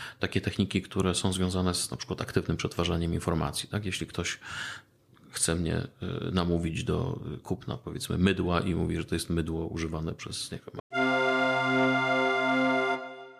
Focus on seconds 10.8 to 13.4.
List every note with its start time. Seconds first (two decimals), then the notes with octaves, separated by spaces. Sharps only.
10.93 C3 F5